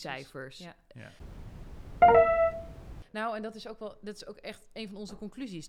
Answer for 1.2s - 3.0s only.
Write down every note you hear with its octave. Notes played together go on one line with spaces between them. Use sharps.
F5
A#4
E5